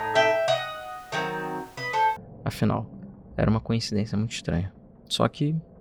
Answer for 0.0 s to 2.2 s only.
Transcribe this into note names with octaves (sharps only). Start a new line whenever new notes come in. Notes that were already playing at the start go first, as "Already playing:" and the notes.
Already playing: A2 D#4
E5 G5
D#5 F#5
D#3 F#3 C4
B4 D#5
A4 C5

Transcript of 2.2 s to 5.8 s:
Afinal, era uma coincidência muito estranha. Só que